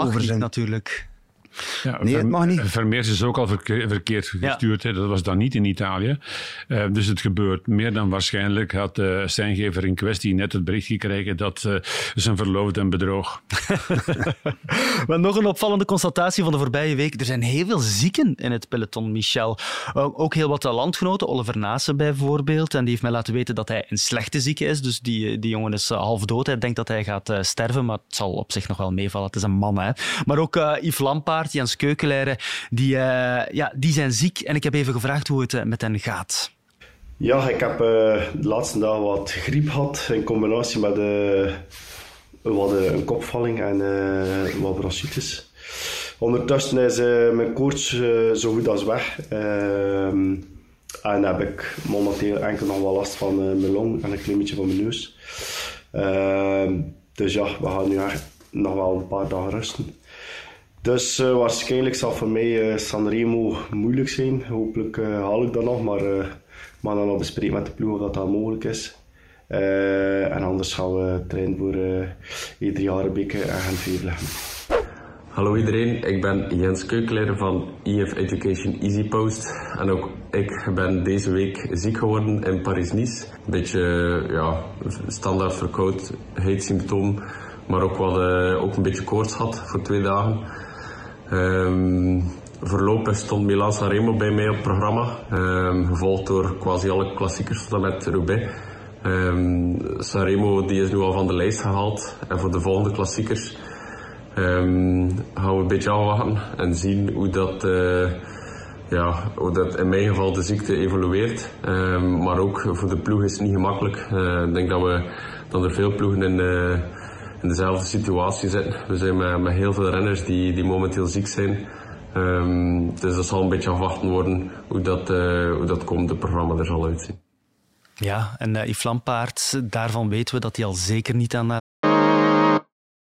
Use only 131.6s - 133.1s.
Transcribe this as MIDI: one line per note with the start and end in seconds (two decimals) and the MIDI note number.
131.83 132.57 51
131.83 132.57 56
131.83 132.57 58
131.83 132.57 63
131.83 132.57 72
131.83 132.57 73